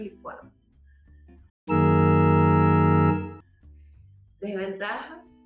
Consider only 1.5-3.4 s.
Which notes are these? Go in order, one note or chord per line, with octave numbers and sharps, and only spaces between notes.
F#2 D#3 A#3 G#4 A#4 E6